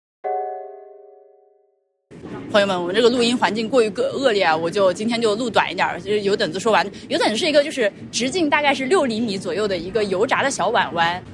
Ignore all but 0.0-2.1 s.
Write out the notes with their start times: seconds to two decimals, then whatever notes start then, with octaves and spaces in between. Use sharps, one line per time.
0.24 G4 G#4 C#5 D#5 E5 F#5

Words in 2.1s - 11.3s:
朋友们，我们这个录音环境过于恶恶劣啊，我就今天就录短一点。就是油等子说完，油等子是一个就是直径大概是六厘米左右的一个油炸的小碗碗。